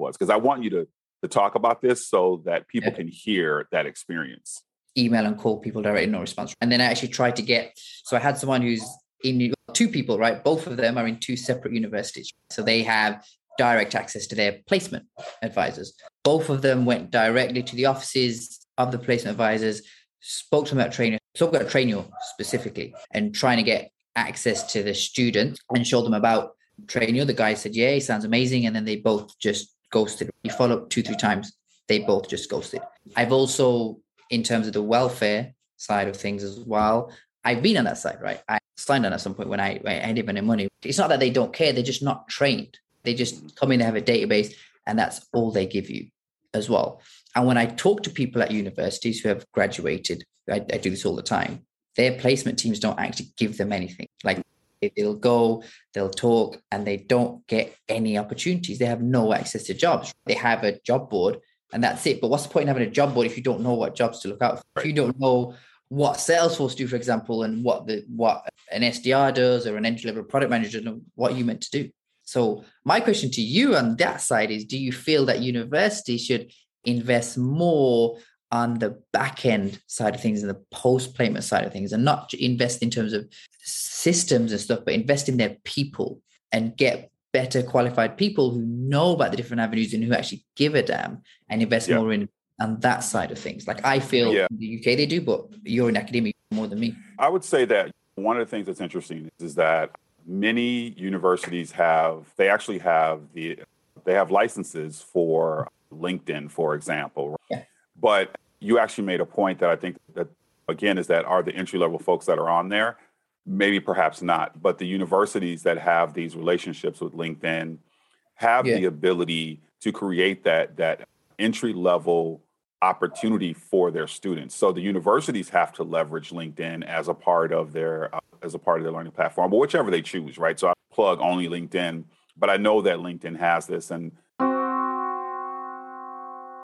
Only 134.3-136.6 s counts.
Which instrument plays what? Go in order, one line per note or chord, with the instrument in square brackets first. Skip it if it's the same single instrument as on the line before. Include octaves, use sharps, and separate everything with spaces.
[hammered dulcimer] C4 F#4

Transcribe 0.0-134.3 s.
was. Because I want you to, to talk about this so that people can hear that experience. Email and call people directly, no response. And then I actually tried to get, so I had someone who's in two people, right? Both of them are in two separate universities. So they have direct access to their placement advisors. Both of them went directly to the offices of the placement advisors, spoke to them about TrainYo, spoke about TrainYo specifically, and trying to get access to the student and show them about TrainYo. The guy said, Yeah, sounds amazing. And then they both just ghosted. You follow up two, three times, they both just ghosted. I've also, in terms of the welfare side of things as well, I've been on that side, right? I signed on at some point when I, when I didn't any money. It's not that they don't care, they're just not trained. They just come in, they have a database, and that's all they give you as well. And when I talk to people at universities who have graduated, I, I do this all the time, their placement teams don't actually give them anything. Like they'll go, they'll talk, and they don't get any opportunities. They have no access to jobs. They have a job board, and that's it. But what's the point in having a job board if you don't know what jobs to look out for? Right. If you don't know what Salesforce do, for example, and what the what an SDR does or an entry level product manager, and what you meant to do. So my question to you on that side is: Do you feel that universities should invest more on the back end side of things and the post placement side of things and not invest in terms of systems and stuff but invest in their people and get better qualified people who know about the different avenues and who actually give a damn and invest yeah. more in on that side of things like i feel yeah. in the uk they do but you're in academia more than me i would say that one of the things that's interesting is, is that many universities have they actually have the they have licenses for LinkedIn, for example. Yeah. But you actually made a point that I think that again is that are the entry level folks that are on there? Maybe perhaps not, but the universities that have these relationships with LinkedIn have yeah. the ability to create that that entry level opportunity for their students. So the universities have to leverage LinkedIn as a part of their uh, as a part of their learning platform, but whichever they choose, right? So I plug only LinkedIn, but I know that LinkedIn has this and